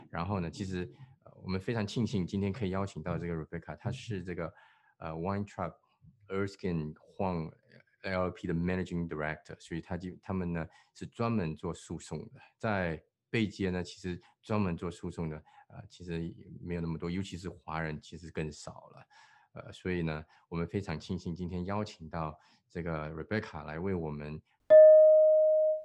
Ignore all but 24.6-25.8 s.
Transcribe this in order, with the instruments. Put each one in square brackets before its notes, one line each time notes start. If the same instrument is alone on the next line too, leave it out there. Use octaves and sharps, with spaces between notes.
[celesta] D#5